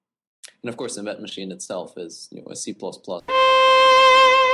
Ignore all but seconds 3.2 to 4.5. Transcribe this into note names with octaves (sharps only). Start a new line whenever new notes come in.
C5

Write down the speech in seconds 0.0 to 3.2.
And of course, Event Machine itself is you know, a C++,